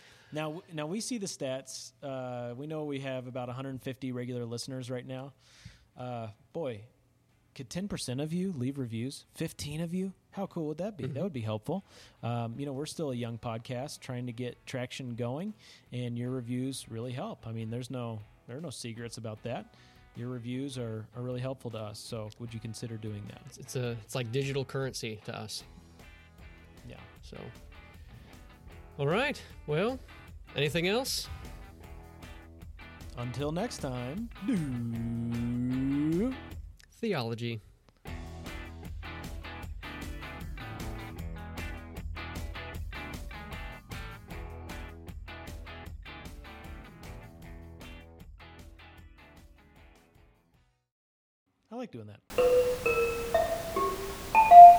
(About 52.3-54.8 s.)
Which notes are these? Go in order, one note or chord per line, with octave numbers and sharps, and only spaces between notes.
B4
A#4
E5
G4
A5
F5